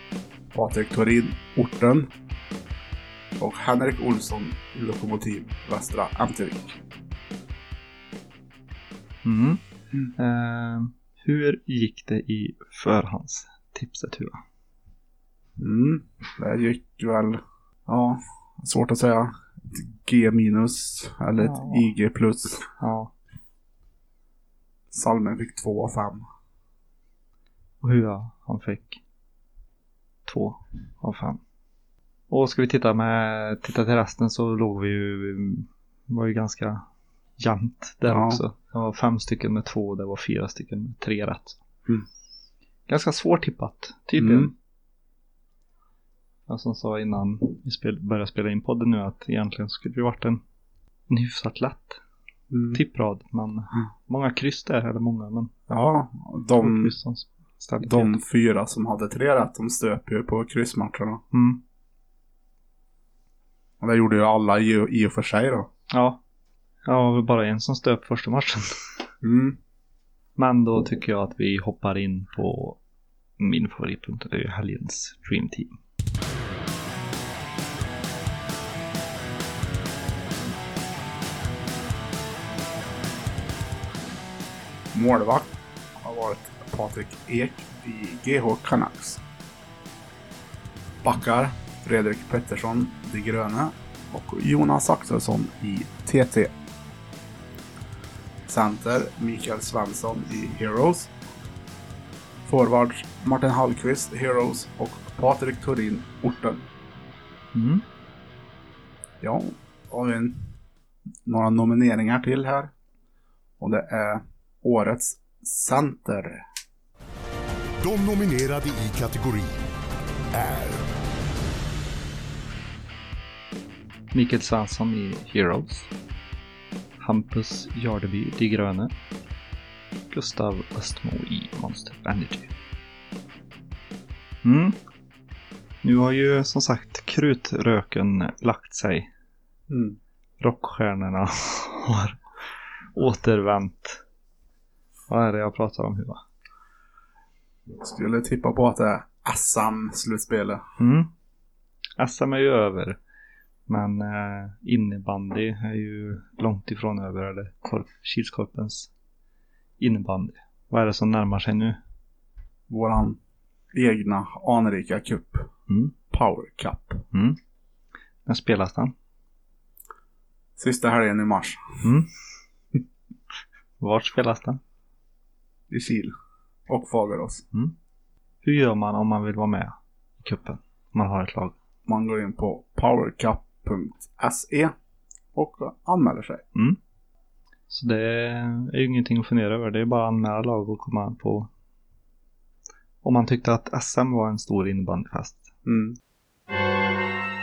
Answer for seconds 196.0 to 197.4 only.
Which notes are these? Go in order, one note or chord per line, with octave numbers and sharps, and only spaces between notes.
G2 F#4 C5 F#5 A5 C#6
A#5 E6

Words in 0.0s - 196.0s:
Patrik Torin, Orten. Och Henrik Olsson, Lokomotiv, Västra Ämtervik. Mm. Eh, hur gick det i förhandstipset Hua? Mm, det gick väl, ja, svårt att säga. Ett G minus eller ett Ja. IG plus. Ja, Salmen fick 2 av 5. och Hua han fick två av fem. Och ska vi titta med, titta till resten så låg vi ju, var ju ganska jämnt där Ja. också. Det var fem stycken med två och det var fyra stycken med tre rätt. Mm. Ganska svårtippat, tydligen. Mm. Jag som sa innan vi spel, började spela in podden nu att egentligen skulle det varit en, en hyfsat lätt Mm. tipprad. Men många kryss där, eller många, men Ja, de, de fyra som hade tre rätt, de stöp ju på kryssmatcherna. Mm. Det gjorde ju alla i, i och för sig då. Ja. Ja, var bara en som stöp första matchen. Mm. Men då tycker jag att vi hoppar in på min favoritpunkt. Det är helgens Dream Team. Målvakt har varit Patrik Ek i GH Canucks. Backar Fredrik Pettersson, De Gröne och Jonas Axelsson i TT. Center Mikael Svensson i Heroes. Forwards Martin Hallqvist, Heroes och Patrik Torin, Orten. Mm. Ja, då har vi en, några nomineringar till här. Och det är Årets Center. De nominerade i kategorin är Mikael Svensson i Heroes. Hampus Jardeby, De Gröne. Gustav Östmo i Monster Energy. Mm. Nu har ju som sagt krutröken lagt sig. Mm. Rockstjärnorna har återvänt. Vad är det jag pratar om Huva? Skulle tippa på att det är SM-slutspelet. Mm. SM är ju över. Men eh, innebandy är ju långt ifrån över. Eller korp, Kilskorpens innebandy. Vad är det som närmar sig nu? Våran egna anrika cup. Mm. Power Cup. Mm. När spelas den? Sista helgen i mars. Mm. Vart spelas den? I Kil. Och Fagerås. Hur gör man om man vill vara med i kuppen? Om man har ett lag. Man går in på powercup.se och anmäler sig. Mm. Så det är ju ingenting att fundera över. Det är bara att anmäla lag och komma på. Om man tyckte att SM var en stor innebandyfest Mm.